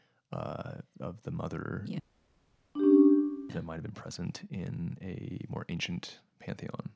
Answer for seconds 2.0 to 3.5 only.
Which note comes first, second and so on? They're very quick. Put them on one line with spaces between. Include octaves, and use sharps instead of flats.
D4 G4 C#4